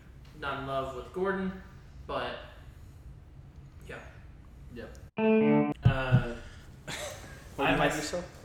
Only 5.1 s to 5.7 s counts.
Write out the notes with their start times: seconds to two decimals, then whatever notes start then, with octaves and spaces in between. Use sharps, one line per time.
5.18 A3
5.41 D3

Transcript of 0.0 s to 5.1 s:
Not in love with Gordon, but yeah. Yep.